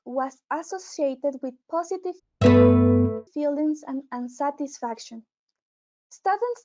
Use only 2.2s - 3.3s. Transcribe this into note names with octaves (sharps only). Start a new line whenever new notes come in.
G2 A3 B3 B4 E5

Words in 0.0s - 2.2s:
was associated with positive